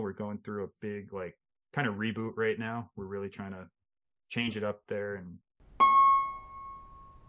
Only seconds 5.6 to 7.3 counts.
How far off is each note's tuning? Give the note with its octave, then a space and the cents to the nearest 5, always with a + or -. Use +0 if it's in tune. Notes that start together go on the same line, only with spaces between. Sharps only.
C#6 -25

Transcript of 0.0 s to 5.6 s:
We're going through a big like kind of reboot right now. We're really trying to change it up there and